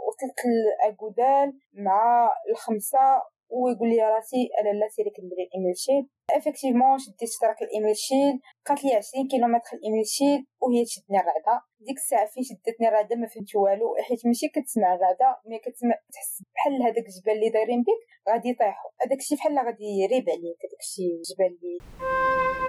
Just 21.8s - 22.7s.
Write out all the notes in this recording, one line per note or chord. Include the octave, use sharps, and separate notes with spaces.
C5